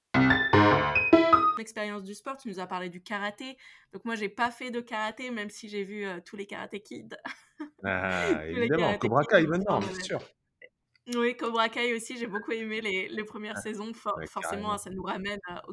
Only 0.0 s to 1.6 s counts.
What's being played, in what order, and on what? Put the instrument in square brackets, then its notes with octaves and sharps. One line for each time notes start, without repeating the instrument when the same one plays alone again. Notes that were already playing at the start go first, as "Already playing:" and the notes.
[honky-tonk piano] C2
A6
G#2
D2
D#7
E4
D#6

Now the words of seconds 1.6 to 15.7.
expérience du sport? Tu nous as parlé du karaté. Donc, moi, j'ai pas fait de karaté, même si j'ai vu tous les karaté kids. Ah, évidemment, Cobra Kai maintenant, bien sûr. Oui, Cobra Kai aussi, j'ai beaucoup aimé les, les premières ah, saisons. forcément, ça nous ramène au